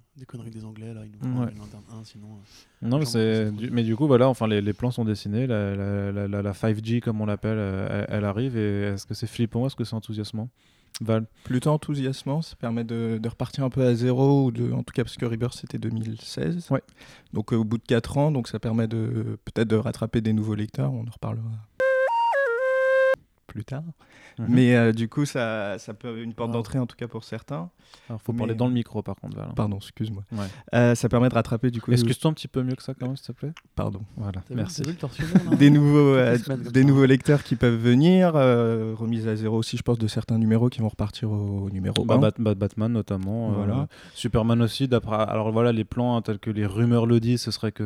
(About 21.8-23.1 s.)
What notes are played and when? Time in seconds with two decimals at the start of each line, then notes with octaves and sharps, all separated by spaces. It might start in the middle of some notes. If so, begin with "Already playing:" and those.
Already playing: C5
22.08 A#5
22.33 C#5
22.47 A#4
22.58 C5